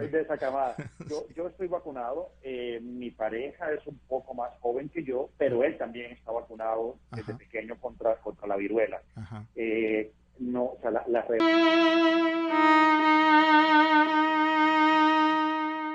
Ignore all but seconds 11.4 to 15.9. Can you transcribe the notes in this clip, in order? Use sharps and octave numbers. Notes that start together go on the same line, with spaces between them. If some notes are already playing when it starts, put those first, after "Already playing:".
Already playing: E4
D#4
D#4
D#4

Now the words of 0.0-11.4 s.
Soy de esa camada. Yo, yo estoy vacunado, eh, mi pareja es un poco más joven que yo, pero él también está vacunado desde pequeño contra, contra la viruela. Eh, no, o sea, la, la,